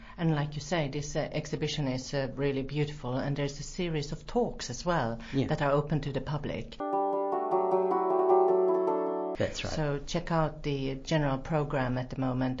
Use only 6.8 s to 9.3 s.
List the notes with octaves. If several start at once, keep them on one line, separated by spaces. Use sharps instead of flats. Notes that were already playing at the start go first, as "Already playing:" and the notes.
Already playing: D4 G4 A4 E5
G3
G3
A3 F#4
F#3 G4
F#3 G4
E4 F#4
A3 G4
F#4
F#3 G4
F#3 A4
E4
A4
D4 A4
D4